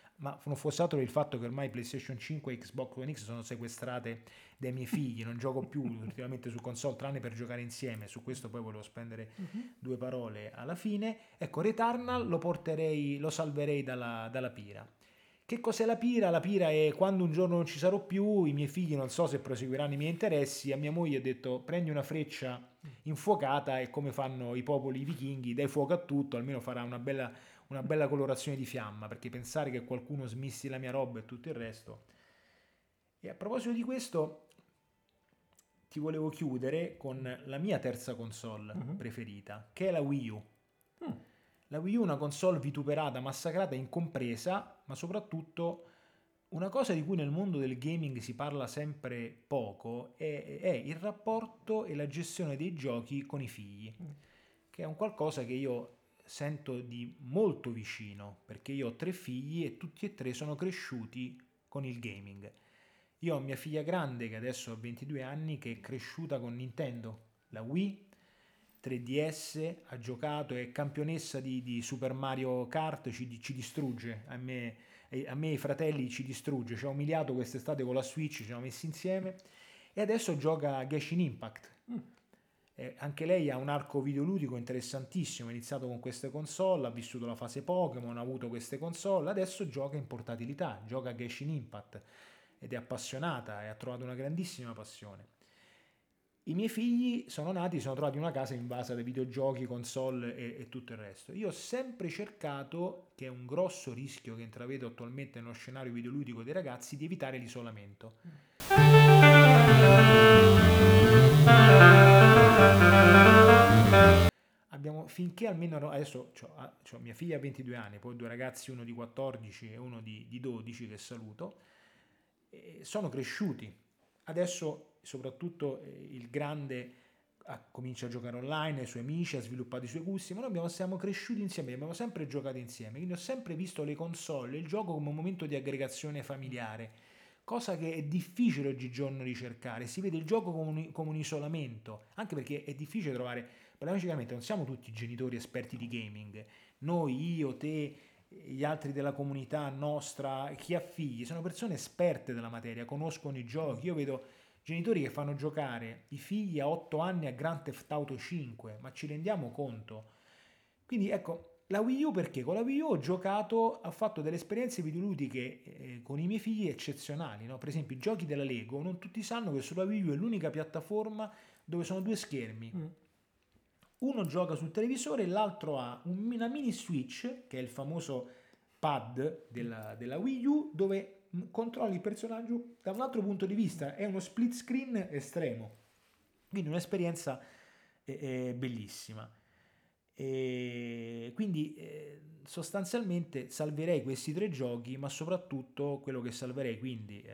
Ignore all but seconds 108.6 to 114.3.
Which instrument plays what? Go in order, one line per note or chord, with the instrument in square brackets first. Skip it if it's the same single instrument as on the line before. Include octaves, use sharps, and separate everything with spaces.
[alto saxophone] G4
[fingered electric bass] D3 [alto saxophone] A4
[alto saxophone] A4
G4
D4
D4
C4
A#3
[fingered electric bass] C3 [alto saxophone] A3
[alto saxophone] G3
[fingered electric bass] C3
[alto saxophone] A3
[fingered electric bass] A#2
G2
[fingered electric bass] F2 [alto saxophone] A3
[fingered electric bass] G2
A#2
C3
D3
[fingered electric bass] C3 [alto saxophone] A#3
[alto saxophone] A3
G3
F3
G3
G3
A3
[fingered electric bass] A#2 [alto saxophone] A#3
[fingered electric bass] A2
[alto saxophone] A3
[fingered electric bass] A#2
[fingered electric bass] G2 [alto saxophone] G3
[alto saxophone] F3
G3
F3
G3
A3
A#3
[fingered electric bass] A2
G2
[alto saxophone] G3
[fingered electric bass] F2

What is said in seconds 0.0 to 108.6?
ma non fosse altro per il fatto che ormai PlayStation 5 e Xbox One X sono sequestrate dai miei figli, non gioco più ultimamente su console tranne per giocare insieme, su questo poi volevo spendere uh-huh. due parole alla fine. Ecco, Returnal lo porterei, lo salverei dalla, dalla pira. Che cos'è la pira? La pira è quando un giorno non ci sarò più, i miei figli non so se proseguiranno i miei interessi, a mia moglie ho detto prendi una freccia infuocata e come fanno i popoli vichinghi, dai fuoco a tutto, almeno farà una bella una bella colorazione di fiamma, perché pensare che qualcuno smissi la mia roba e tutto il resto. E a proposito di questo, ti volevo chiudere con la mia terza console uh-huh. preferita, che è la Wii U. Uh. La Wii U è una console vituperata, massacrata, incompresa, ma soprattutto una cosa di cui nel mondo del gaming si parla sempre poco è, è il rapporto e la gestione dei giochi con i figli, mm. che è un qualcosa che io sento di molto vicino perché io ho tre figli e tutti e tre sono cresciuti con il gaming. Io ho mia figlia grande che adesso ha 22 anni che è cresciuta con Nintendo, la Wii 3DS, ha giocato, è campionessa di, di Super Mario Kart, ci, ci distrugge, a me, a me i fratelli ci distrugge, ci ha umiliato quest'estate con la Switch, ci siamo messi insieme e adesso gioca Genshin Impact. Mm. Eh, anche lei ha un arco videoludico interessantissimo, ha iniziato con queste console, ha vissuto la fase Pokémon, ha avuto queste console, adesso gioca in portatilità, gioca a Genshin Impact ed è appassionata e ha trovato una grandissima passione. I miei figli sono nati, sono trovati in una casa invasa dai videogiochi, console e, e, tutto il resto. Io ho sempre cercato, che è un grosso rischio che intravedo attualmente nello scenario videoludico dei ragazzi, di evitare l'isolamento.